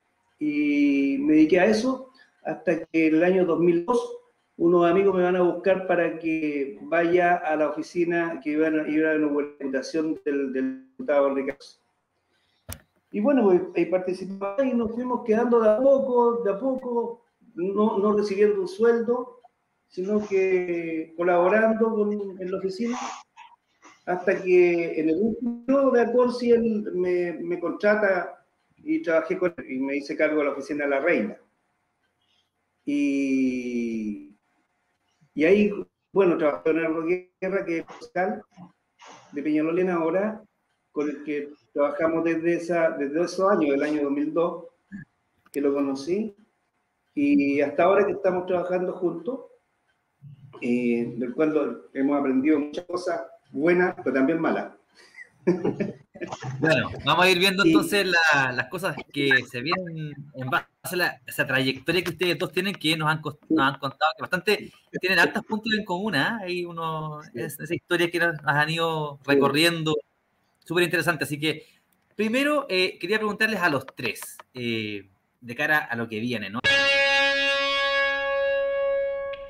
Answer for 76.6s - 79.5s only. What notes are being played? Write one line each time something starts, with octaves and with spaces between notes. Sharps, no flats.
C#5 G#5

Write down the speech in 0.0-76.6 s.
y me dediqué a eso hasta que en el año 2002 unos amigos me van a buscar para que vaya a la oficina que iban a ir a una votación del, del diputado Ricardo. Y bueno, pues, ahí participamos y nos fuimos quedando de a poco, de a poco, no, no recibiendo un sueldo, sino que colaborando con, en la oficina, hasta que en el último de Acorsi él me, me, contrata y trabajé con él y me hice cargo de la oficina de la reina. Y, y ahí, bueno, trabajé en el Guerra, que es fiscal de Peñalolén ahora, con el que trabajamos desde, esa, desde esos años, del año 2002, que lo conocí, y hasta ahora que estamos trabajando juntos, eh, del cual hemos aprendido muchas cosas buenas, pero también malas. Bueno, vamos a ir viendo entonces las cosas que se vienen en base a esa trayectoria que ustedes dos tienen, que nos han, nos han contado, que bastante tienen altos puntos en común, ¿eh? Hay uno, esa historia que nos han ido recorriendo súper interesante. Así que, primero, eh, quería preguntarles a los tres, eh, de cara a lo que viene, ¿no?